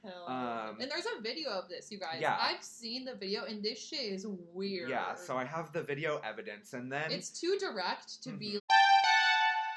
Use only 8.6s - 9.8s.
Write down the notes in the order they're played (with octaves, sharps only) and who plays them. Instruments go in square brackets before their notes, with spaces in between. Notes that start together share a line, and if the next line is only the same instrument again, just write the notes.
[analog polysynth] G5 [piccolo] A5
[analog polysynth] F#5 [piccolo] A5